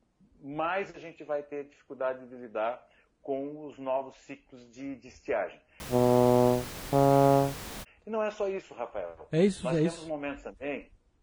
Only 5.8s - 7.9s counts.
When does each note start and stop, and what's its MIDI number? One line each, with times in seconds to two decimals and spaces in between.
5.91 6.59 47
6.92 7.47 49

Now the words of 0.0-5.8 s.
mais a gente vai ter dificuldade de lidar com os novos ciclos de, de estiagem.